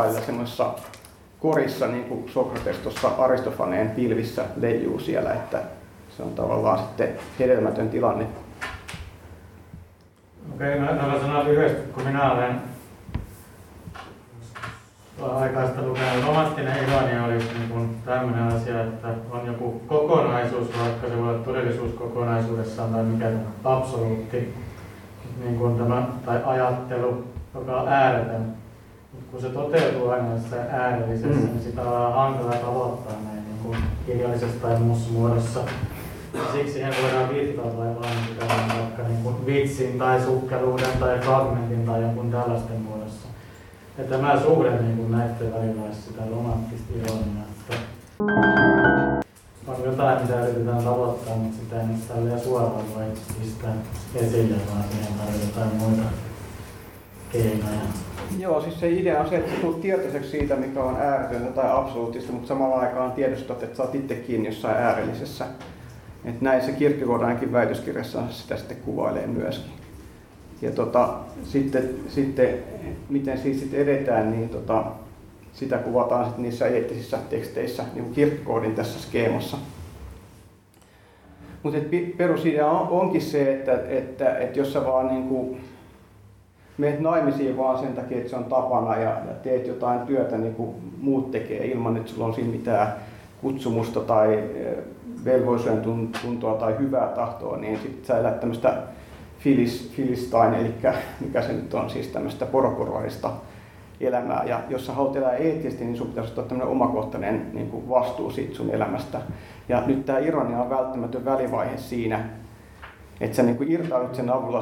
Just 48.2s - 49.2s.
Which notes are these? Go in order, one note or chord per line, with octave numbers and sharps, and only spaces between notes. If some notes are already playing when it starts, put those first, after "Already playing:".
Already playing: G#3
G6
C2
G6
C2 G6
G6
C#2 F#6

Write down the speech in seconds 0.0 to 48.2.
välillä semmoisessa korissa, niin kuin Sokrates tuossa Aristofaneen pilvissä leijuu siellä, että se on tavallaan sitten hedelmätön tilanne Okei, okay, mä, mä sanon lyhyesti, kun minä olen aikaista lukenut. Romanttinen ironia oli niin kuin tämmöinen asia, että on joku kokonaisuus, vaikka se voi olla todellisuus kokonaisuudessaan tai mikä absoluutti, niin kuin tämä, tai ajattelu, joka on ääretön. Mutta kun se toteutuu aina jossain äärellisessä, mm. niin sitä on hankala tavoittaa näin niin kuin kirjallisessa tai muussa muodossa. Siksi siihen voidaan viittaa tai vain vaikka niin kuin vitsin tai sukkeluuden tai fragmentin tai jonkun tällaisten muodossa. Ja tämä suhde niin kuin näiden välillä olisi sitä romanttista ironiaa. Että